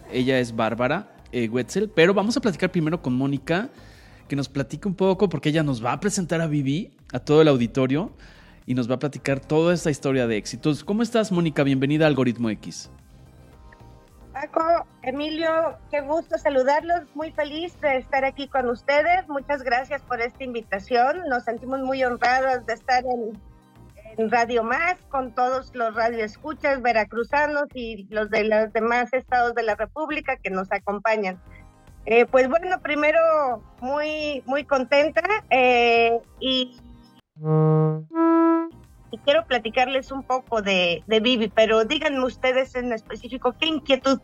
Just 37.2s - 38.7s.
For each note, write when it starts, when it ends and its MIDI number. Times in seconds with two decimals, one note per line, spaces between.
37.39 38.00 51
38.13 38.64 64